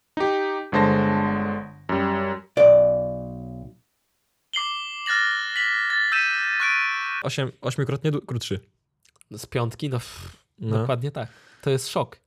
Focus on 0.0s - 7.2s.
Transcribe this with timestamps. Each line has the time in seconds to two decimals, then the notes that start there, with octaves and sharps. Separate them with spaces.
0.17 D#4 G4
0.72 G1 D3 G#3 C5 A5 A#6
1.89 F#2 G3
2.57 B1 D5
4.53 D6 C7 F#7 G7
5.06 F6 F#6 A6 A#6 F#7
5.56 B6 F#7
5.90 A6
6.12 E6 G6 B6 D#7 E7
6.60 C#6 F#6 D7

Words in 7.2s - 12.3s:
Osiem, ośmiokrotnie krótszy. Z piątki, no, pff, No. dokładnie tak. To jest szok.